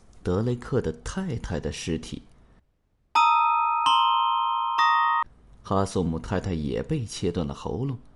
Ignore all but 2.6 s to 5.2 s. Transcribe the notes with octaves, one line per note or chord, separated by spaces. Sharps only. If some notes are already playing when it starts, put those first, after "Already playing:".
A5 A#5 D#6 E6 D#7
A#5 C6 G7
A#5 C#6 D#6 A#6